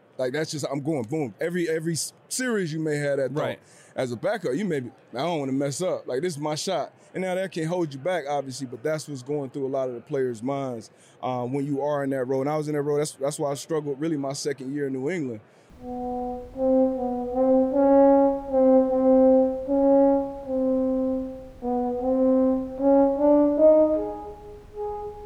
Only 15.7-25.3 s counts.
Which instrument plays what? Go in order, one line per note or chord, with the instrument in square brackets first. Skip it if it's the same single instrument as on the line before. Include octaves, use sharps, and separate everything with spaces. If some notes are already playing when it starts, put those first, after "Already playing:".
[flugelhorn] B3
C4
B3
C4
C#4
C4
C4
C#4
C4
B3
C4
C#4
D4
D#4
G#4
G#4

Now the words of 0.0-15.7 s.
like that's just I'm going boom. Every every series you may have that thought. Right. As a backup, you may be, I don't want to mess up. Like this is my shot, and now that can hold you back, obviously. But that's what's going through a lot of the players' minds um, when you are in that role. And I was in that role. That's that's why I struggled really my second year in New England,